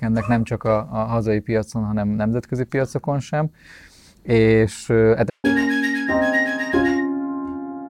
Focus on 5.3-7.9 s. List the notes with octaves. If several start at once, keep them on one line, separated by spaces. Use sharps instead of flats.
A#3 C#4 G#6
A#6
G#6
A#6
G#6
C4 D#4 A#6
G#6
A#6
G#6
A#6
C#4 F4 G#6
A#6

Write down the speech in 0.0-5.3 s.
ennek nem csak a, a hazai piacon, hanem nemzetközi piacokon sem. És hát